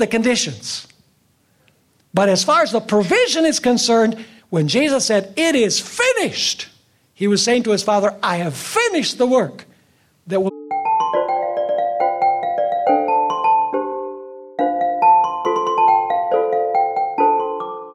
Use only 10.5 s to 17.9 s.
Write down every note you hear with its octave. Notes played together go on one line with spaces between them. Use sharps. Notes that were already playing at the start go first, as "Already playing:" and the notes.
Already playing: D4 A4
G5
A5
C6
F4 C5 D5
G5
F5
D5
D5
F5
F4 C5 G5
G5
F5
D5
F5
D4 A4 C5 G5
A5
C6
A5
D4 G4 C5
D4 F4 C5 F5
F5
A5
C6
F4 A4 C5 C6
C6
C6
A5
G5
F5
F4 A4 C5 D5
F5
G5
G5
D4 F4 A4 C5 A5
C6
D6